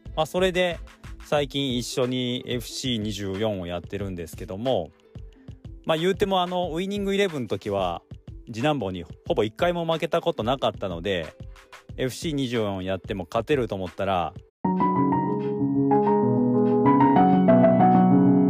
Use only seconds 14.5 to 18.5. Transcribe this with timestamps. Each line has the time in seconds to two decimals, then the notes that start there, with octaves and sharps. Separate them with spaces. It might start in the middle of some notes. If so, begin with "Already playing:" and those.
14.65 F#3 A#5
14.80 F#3 B5
14.96 C#3 B5
15.12 C#3 A#5
15.27 G#3
15.43 G#3
15.60 C#3
15.75 C#3
15.91 G#3 G#5
16.06 G#3 A#5
16.22 B2
16.37 B2
16.54 G#3
16.70 G#3
16.85 C#3 B5
17.00 C#3 A#5
17.16 F#3 F#5
17.33 F#3
17.48 B2 E5
17.63 B2 E5
17.79 F#3 F#5
17.95 F#3
18.11 C#3
18.26 C#3